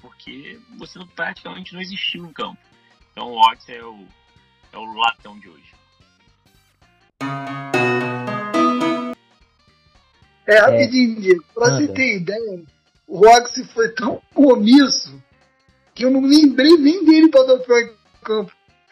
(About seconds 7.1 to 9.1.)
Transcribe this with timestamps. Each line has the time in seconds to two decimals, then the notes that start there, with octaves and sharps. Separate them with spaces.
7.21 C#3
7.47 C#3
7.73 B2 F#4
8.01 B2
8.27 G#3
8.54 B3 E4
8.81 B3 E4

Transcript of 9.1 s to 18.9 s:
É, rapidinho, é. pra você ter ideia, o Roxy foi tão omisso que eu não lembrei nem dele pra dar o campo.